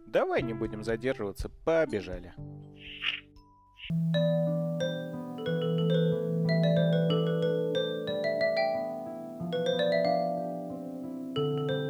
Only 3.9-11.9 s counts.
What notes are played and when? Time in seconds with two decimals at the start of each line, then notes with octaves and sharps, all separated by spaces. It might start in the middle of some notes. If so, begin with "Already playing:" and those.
Already playing: E3
4.14 B3 D5
4.47 D4
4.80 G3 C5
5.13 B3
5.38 A4
5.46 E3 B4
5.62 A4
5.78 A3 A4
5.90 C5
5.94 B4
6.12 E3
6.45 G3 E5
6.63 D5
6.76 G3 C5
6.93 B4
7.09 D4 A4
7.27 B4
7.42 A3 B4
7.75 D4 C5
8.07 G3 D5
8.24 E5
8.40 D4 E5
8.57 E5 G5
8.74 B3
9.06 E4
9.40 F3
9.53 B4
9.66 C5
9.72 B3
9.79 D5
9.92 E5
10.04 D4 F5
10.37 G4
10.70 C4
11.03 E4
11.36 D3 A4
11.58 A4
11.69 G3 C5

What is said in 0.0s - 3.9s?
Давай не будем задерживаться, побежали.